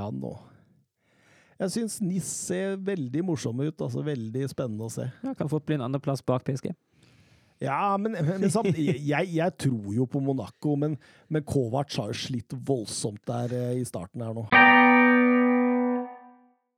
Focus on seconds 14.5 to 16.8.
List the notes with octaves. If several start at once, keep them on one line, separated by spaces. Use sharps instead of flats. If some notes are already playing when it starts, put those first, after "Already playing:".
B3 D5 G5 A#5